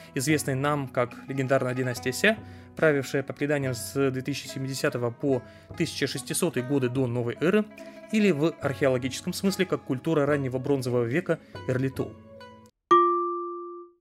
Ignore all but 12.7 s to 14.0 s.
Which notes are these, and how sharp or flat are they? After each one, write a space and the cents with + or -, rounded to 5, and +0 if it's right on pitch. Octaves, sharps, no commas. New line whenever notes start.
F4 +0 D6 +0